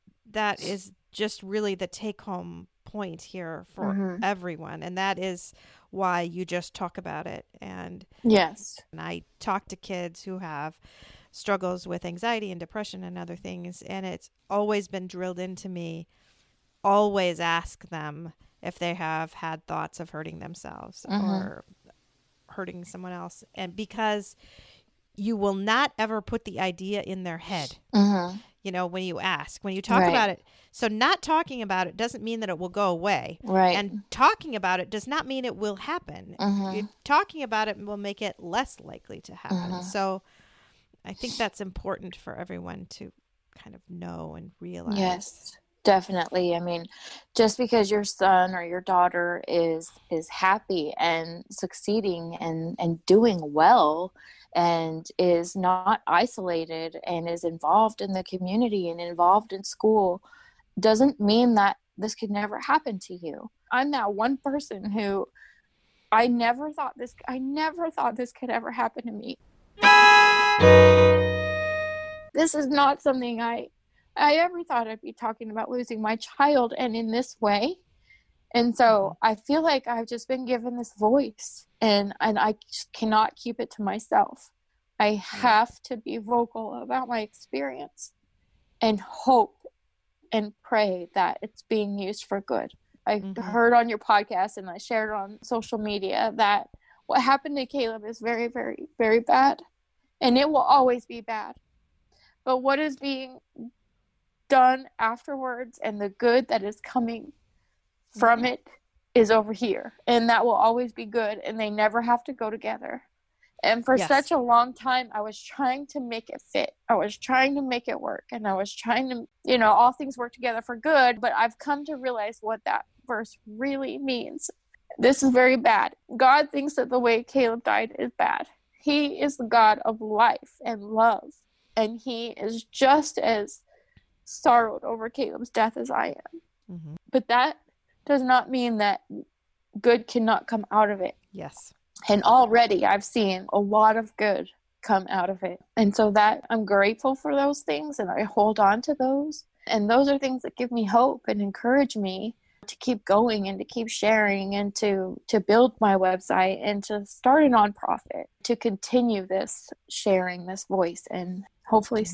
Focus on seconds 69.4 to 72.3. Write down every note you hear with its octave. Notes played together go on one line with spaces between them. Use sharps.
G#4 G#5 B5 E6
F#2 D#4 B4 D#5
D#5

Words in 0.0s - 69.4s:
that is just really the take home point here for mm-hmm. everyone and that is why you just talk about it and yes and i talk to kids who have struggles with anxiety and depression and other things and it's always been drilled into me always ask them if they have had thoughts of hurting themselves mm-hmm. or hurting someone else and because you will not ever put the idea in their head. Mm-hmm. You know, when you ask, when you talk right. about it. So, not talking about it doesn't mean that it will go away. Right. And talking about it does not mean it will happen. Mm-hmm. Talking about it will make it less likely to happen. Mm-hmm. So, I think that's important for everyone to kind of know and realize. Yes definitely i mean just because your son or your daughter is is happy and succeeding and and doing well and is not isolated and is involved in the community and involved in school doesn't mean that this could never happen to you. I'm that one person who I never thought this I never thought this could ever happen to me.